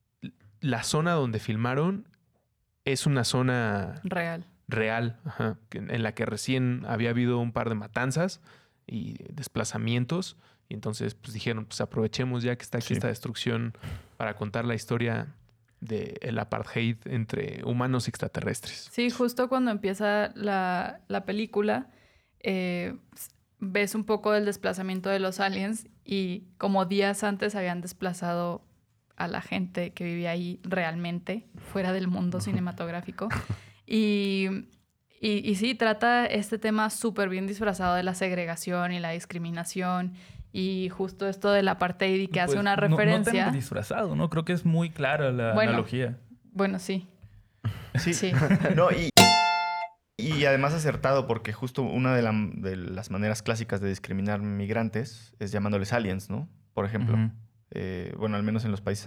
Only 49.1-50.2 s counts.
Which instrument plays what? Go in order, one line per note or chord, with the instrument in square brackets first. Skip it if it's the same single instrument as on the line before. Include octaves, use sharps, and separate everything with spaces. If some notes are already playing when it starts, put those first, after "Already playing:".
[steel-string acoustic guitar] F5 A5